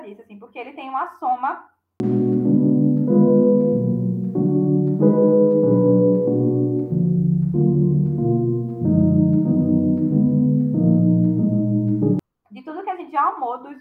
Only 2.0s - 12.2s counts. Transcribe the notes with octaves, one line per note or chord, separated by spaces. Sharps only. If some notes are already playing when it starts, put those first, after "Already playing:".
Already playing: B2 G#3 B3 D4 F#4
D3 G#3 B3 D4
D#3 G#3 B3 F4 B4
B2 F#3 A#3
D2 D3 F#3 D4 F#4
D#3 G#3 D#4 G#4 B4
B2 F#3 D4 G#4 B4
B2 A#3 D4 F#4
D#2 D3 F3
D#2 D3 F#3 A#3 F4
B2 A#3 F4
F#2 D3 F3 G#3 D#4
F#2 D#3 F#3 B3 D#4
D2 D3 G#3 B3
A#2 F3 A#3 D#4
A#2 G#3 D#4
D3 F#3 D4 G#4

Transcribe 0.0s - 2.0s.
disso, assim, porque ele tem uma soma